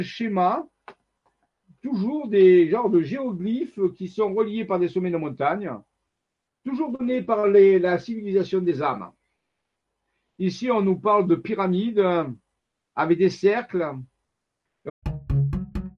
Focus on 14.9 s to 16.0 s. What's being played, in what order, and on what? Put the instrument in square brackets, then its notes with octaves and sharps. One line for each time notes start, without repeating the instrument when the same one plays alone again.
[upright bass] D#3
C#3
F#3
F#3